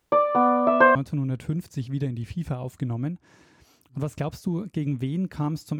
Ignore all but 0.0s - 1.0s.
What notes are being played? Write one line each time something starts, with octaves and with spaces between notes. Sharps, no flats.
D5
B3
E5
C5